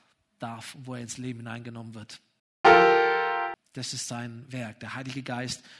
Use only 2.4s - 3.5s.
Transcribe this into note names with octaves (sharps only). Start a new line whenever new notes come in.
F4 G4 A4 A#4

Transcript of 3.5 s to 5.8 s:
Das ist sein Werk. Der Heilige Geist